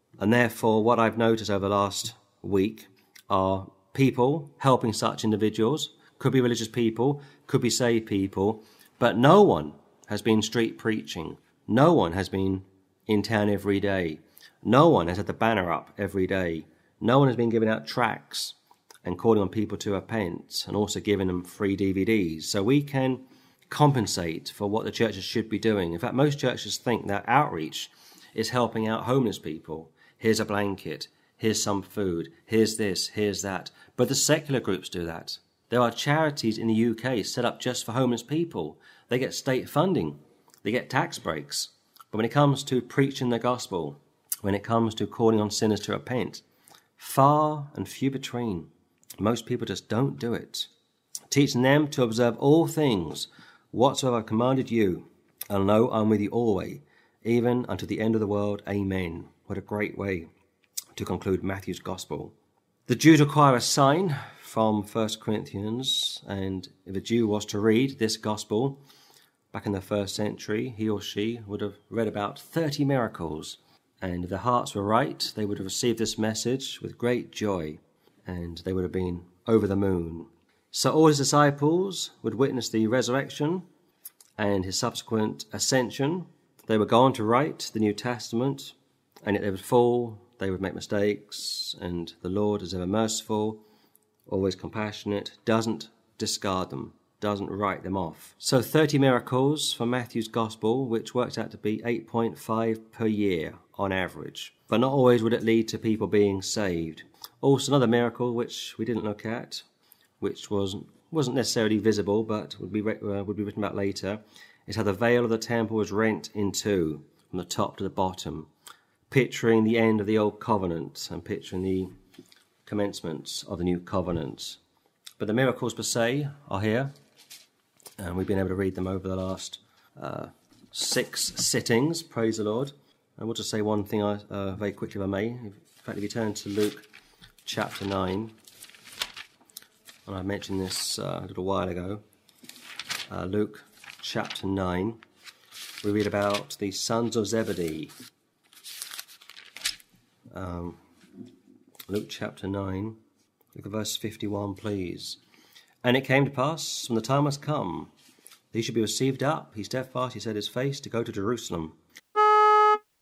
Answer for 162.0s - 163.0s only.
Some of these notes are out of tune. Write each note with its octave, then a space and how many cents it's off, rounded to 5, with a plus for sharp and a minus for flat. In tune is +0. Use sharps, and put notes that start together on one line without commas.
G#4 +35